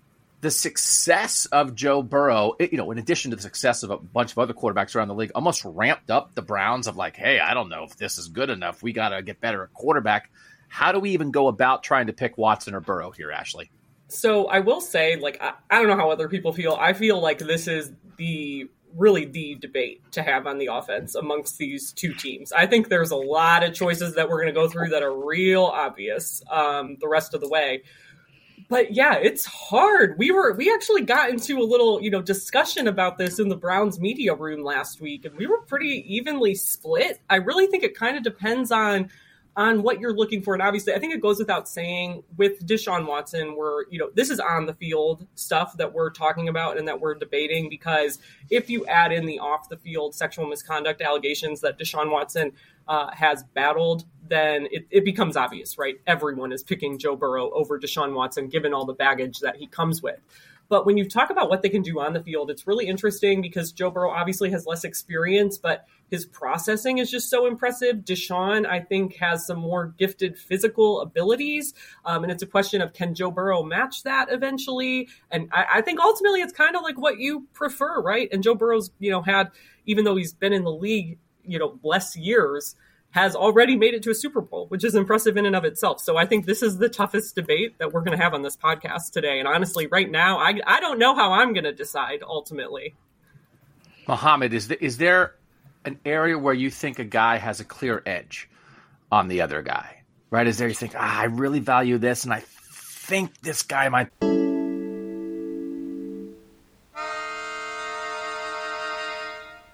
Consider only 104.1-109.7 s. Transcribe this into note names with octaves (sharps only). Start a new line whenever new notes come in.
G3 C#4 E4 A4
A3 D#4 F5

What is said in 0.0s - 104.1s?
the success of Joe Burrow, it, you know, in addition to the success of a bunch of other quarterbacks around the league, almost ramped up the Browns of like, hey, I don't know if this is good enough. We got to get better at quarterback. How do we even go about trying to pick Watson or Burrow here, Ashley? So I will say, like, I, I don't know how other people feel. I feel like this is the really the debate to have on the offense amongst these two teams. I think there's a lot of choices that we're going to go through that are real obvious um, the rest of the way. But yeah, it's hard. We were we actually got into a little you know discussion about this in the Browns media room last week, and we were pretty evenly split. I really think it kind of depends on on what you're looking for. And obviously, I think it goes without saying with Deshaun Watson, we're, you know, this is on the field stuff that we're talking about and that we're debating because if you add in the off the field sexual misconduct allegations that Deshaun Watson uh, has battled, then it, it becomes obvious, right? Everyone is picking Joe Burrow over Deshaun Watson, given all the baggage that he comes with. But when you talk about what they can do on the field, it's really interesting because Joe Burrow obviously has less experience, but his processing is just so impressive. Deshaun, I think, has some more gifted physical abilities. Um, and it's a question of can Joe Burrow match that eventually? And I, I think ultimately it's kind of like what you prefer, right? And Joe Burrow's, you know, had, even though he's been in the league, you know, less years, has already made it to a Super Bowl, which is impressive in and of itself. So I think this is the toughest debate that we're going to have on this podcast today. And honestly, right now, I, I don't know how I'm going to decide ultimately. Mohammed, is, is there an area where you think a guy has a clear edge on the other guy? Right? Is there you think, ah, I really value this and I think this guy might